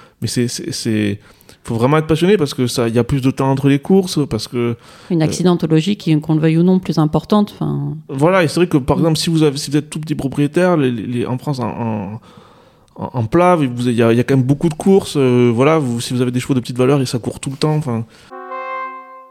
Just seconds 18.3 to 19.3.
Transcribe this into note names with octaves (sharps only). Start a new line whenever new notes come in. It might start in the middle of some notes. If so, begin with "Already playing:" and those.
Already playing: C4 F#4
C5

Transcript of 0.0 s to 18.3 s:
mais c'est c'est faut vraiment être passionné parce que ça, il y a plus de temps entre les courses, parce que Une accidentologie qui, qu'on le veuille ou non, plus importante. Enfin, Voilà, et c'est vrai que par exemple, si vous, avez, si vous êtes tout petit propriétaire, les, les- en France, en, en, en- plat, il y y a quand même beaucoup de courses. euh, voilà, vous, si vous avez des chevaux de petite valeur et ça court tout le temps, enfin.